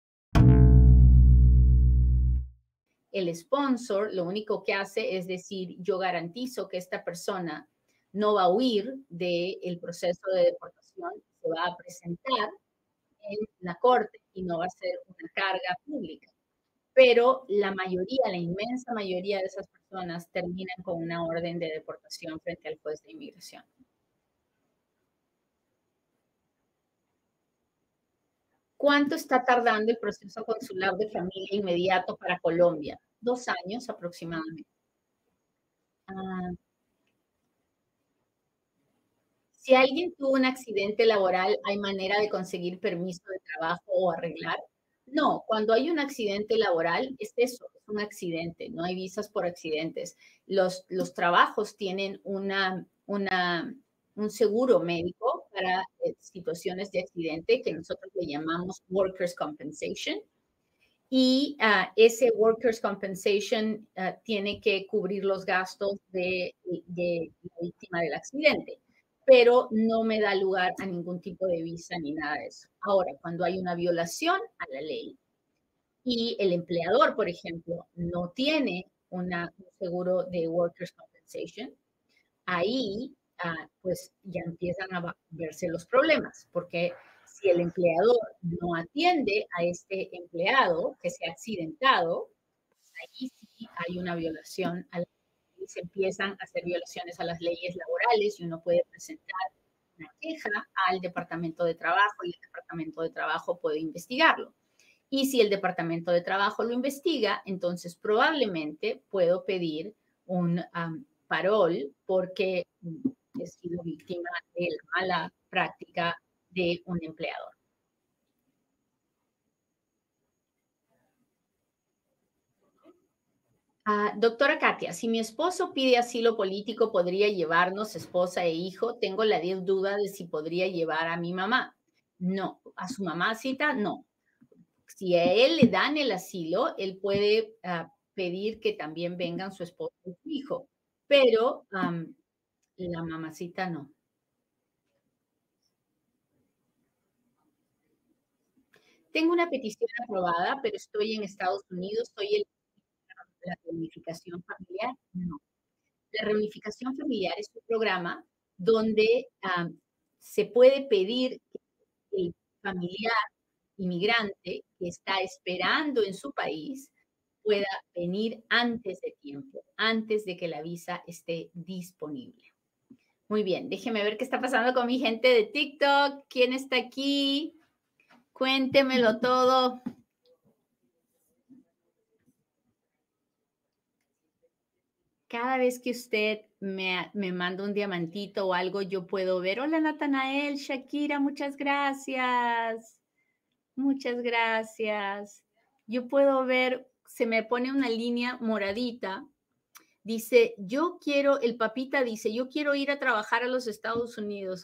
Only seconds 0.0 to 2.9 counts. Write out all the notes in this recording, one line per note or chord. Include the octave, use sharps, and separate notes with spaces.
B1 C3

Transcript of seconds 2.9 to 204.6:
El sponsor lo único que hace es decir, yo garantizo que esta persona no va a huir del proceso de deportación, se va a presentar en la corte y no va a ser una carga pública. Pero la mayoría, la inmensa mayoría de esas personas terminan con una orden de deportación frente al juez de inmigración. ¿Cuánto está tardando el proceso consular de familia inmediato para Colombia? Dos años aproximadamente. Ah, si alguien tuvo un accidente laboral, ¿hay manera de conseguir permiso de trabajo o arreglar? No, cuando hay un accidente laboral, es eso, es un accidente, no hay visas por accidentes. Los, los trabajos tienen una, una, un seguro médico para eh, situaciones de accidente que nosotros le llamamos Workers' Compensation. Y ah, ese Workers' Compensation ah, tiene que cubrir los gastos de, de la víctima del accidente pero no me da lugar a ningún tipo de visa ni nada de eso. Ahora, cuando hay una violación a la ley y el empleador, por ejemplo, no tiene una, un seguro de Workers' Compensation, ahí ah, pues ya empiezan a verse los problemas, porque si el empleador no atiende a este empleado que se ha accidentado, pues ahí sí hay una violación a la se empiezan a hacer violaciones a las leyes laborales y uno puede presentar una queja al Departamento de Trabajo y el Departamento de Trabajo puede investigarlo. Y si el Departamento de Trabajo lo investiga, entonces probablemente puedo pedir un parol porque he sido víctima de la mala práctica de un empleador. Ah, doctora Katia, si mi esposo pide asilo político, ¿podría llevarnos esposa e hijo? Tengo la duda de si podría llevar a mi mamá. No, a su mamacita no. Si a él le dan el asilo, él puede ah, pedir que también vengan su esposo y su hijo, pero la mamacita no. Tengo una petición aprobada, pero estoy en Estados Unidos, soy el la reunificación familiar? No. La reunificación familiar es un programa donde se puede pedir que el familiar inmigrante que está esperando en su país pueda venir antes de tiempo, antes de que la visa esté disponible. Muy bien, déjeme ver qué está pasando con mi gente de TikTok. ¿Quién está aquí? Cuéntemelo todo. cada vez que usted me, me, manda un diamantito o algo, yo puedo ver, hola Natanael, Shakira, muchas gracias. Muchas gracias. Yo puedo ver, se me pone una línea moradita. Dice, yo quiero, el papita dice, yo quiero ir a trabajar a los Estados Unidos.